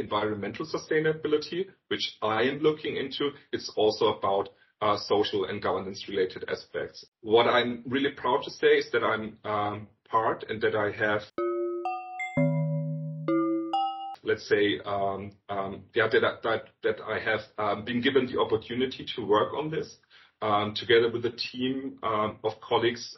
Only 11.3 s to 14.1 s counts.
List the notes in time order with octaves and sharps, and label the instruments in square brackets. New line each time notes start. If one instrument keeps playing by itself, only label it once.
[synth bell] F4
F#5
C7
D#3
E4
G5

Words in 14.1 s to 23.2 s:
let's say, um, um, that I have um, been given the opportunity to work on this. together with a team of colleagues